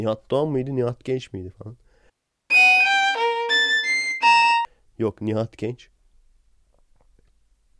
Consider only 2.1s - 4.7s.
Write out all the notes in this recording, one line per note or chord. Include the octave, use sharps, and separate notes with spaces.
F#5 D#7
G5
A#4
A6
C7
A#5 E7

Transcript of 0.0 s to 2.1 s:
Nihat Doğan mıydı? Nihat Genç miydi falan.